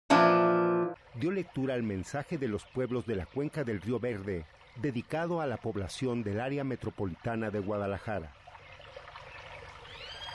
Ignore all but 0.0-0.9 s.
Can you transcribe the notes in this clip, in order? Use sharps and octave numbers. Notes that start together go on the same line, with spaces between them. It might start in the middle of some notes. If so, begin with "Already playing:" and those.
A#2 E3 F3 D4